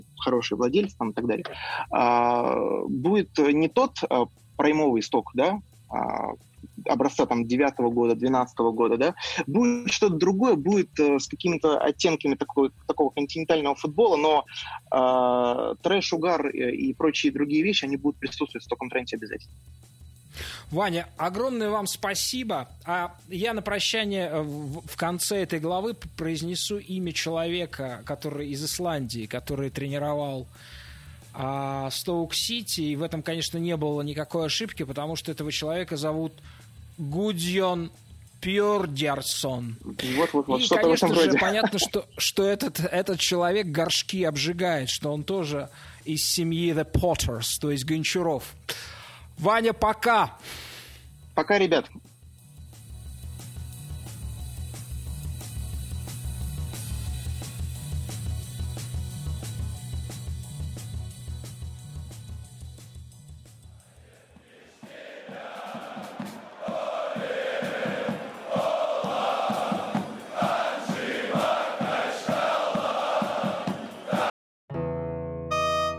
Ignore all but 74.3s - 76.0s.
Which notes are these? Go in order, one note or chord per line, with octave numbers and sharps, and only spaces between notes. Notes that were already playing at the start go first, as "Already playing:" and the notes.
E2 C#3
D#5 D6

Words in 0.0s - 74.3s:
хорошие владельцы там, и так далее, а, будет не тот а, сток, да, образца там 9 года, 12 года, да, будет что-то другое, будет э, с какими-то оттенками такой, такого континентального футбола, но э, трэш, угар и прочие другие вещи, они будут присутствовать в стоком тренде обязательно. Ваня, огромное вам спасибо. А я на прощание э, в конце этой главы произнесу имя человека, который из Исландии, который тренировал а, Стоук Сити. И в этом, конечно, не было никакой ошибки, потому что этого человека зовут Гудьон Пьордерсон. Вот, вот, вот, и, конечно же, понятно, что, что этот, этот человек горшки обжигает, что он тоже из семьи The Potters, то есть Гончаров. Ваня, пока! Пока, ребят.